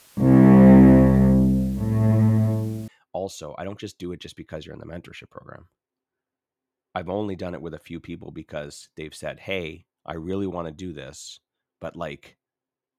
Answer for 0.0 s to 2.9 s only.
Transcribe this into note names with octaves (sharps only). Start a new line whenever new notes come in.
C2
A2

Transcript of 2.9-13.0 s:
Also, I don't just do it just because you're in the mentorship program. I've only done it with a few people because they've said, "Hey, I really want to do this, but like